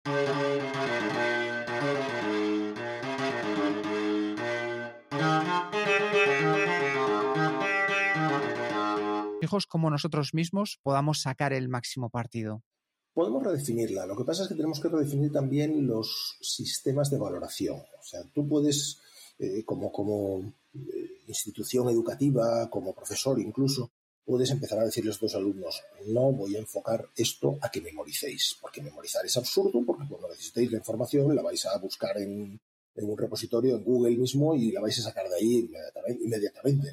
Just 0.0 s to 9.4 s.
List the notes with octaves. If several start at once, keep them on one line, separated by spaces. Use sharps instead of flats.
C#3
C3
C#3
C3
C3
A#2
G#2
C3
A#2
A#2
C#3
C3
A#2
G#2
A#2
C3
C3
A#2
G#2
G2
G#2
G#2
A#2
C#3
D#3
D#3
F3
G#3
G3
G#3
G3
C#3
D#3
G3
F3
C#3
C3
G#2
C3
D#3
C3
G3
G3
D#3
C#3
G#2
A#2
A#2
G#2
G#2